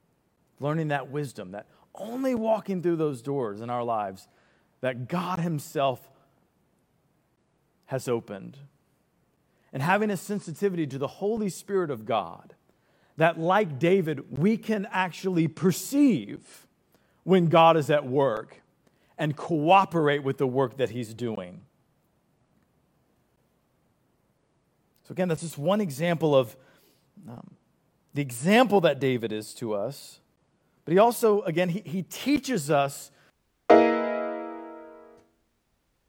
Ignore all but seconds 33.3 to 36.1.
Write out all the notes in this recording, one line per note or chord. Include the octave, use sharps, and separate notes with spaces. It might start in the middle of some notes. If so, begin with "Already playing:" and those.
A#3 E4 G#4 B4 D#5 F5